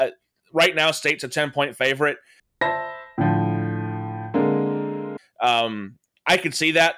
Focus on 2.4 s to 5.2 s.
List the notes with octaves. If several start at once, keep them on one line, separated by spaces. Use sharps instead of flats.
C5 E5 A5 B5 A#6
A2 D3 F3
D3 G#3 A#3 C4